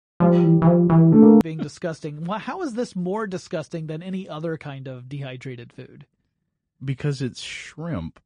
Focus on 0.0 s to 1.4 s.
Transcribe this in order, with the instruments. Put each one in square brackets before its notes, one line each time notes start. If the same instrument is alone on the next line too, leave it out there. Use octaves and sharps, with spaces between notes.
[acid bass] F3 [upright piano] G3
[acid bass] E3
E3
F3
E3
[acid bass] D3 [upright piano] A3
[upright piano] A#3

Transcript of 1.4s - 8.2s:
being disgusting. How is this more disgusting than any other kind of dehydrated food? Because it's shrimp.